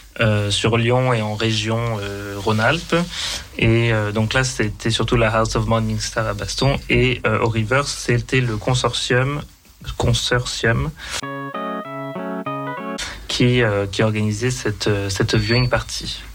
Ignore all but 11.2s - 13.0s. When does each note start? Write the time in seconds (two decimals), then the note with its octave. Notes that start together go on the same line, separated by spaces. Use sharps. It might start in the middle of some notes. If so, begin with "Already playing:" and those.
11.23 C#3 C#5
11.54 F#3 A3 C#4 D#5
11.85 C#3 E5
12.15 F#3 A3 C#4
12.46 C#3 D#5
12.67 B4
12.77 F#3 A3 C#4 C#5